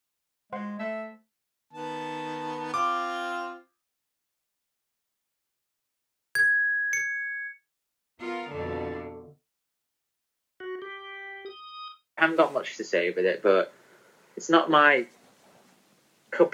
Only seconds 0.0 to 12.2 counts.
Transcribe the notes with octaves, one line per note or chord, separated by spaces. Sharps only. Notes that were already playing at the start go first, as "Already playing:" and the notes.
G#3 C5 F#5 C6
A3 E5
D#3 B3 A5
C4 F4 D6
G#6
C#7
B3 F4 A#4
F2 B2 D3
F#4
G4
D#6